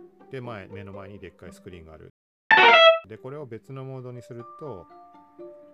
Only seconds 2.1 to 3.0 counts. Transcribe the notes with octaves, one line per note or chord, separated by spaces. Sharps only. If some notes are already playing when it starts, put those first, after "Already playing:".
A5
F#4
A#4
F5
E5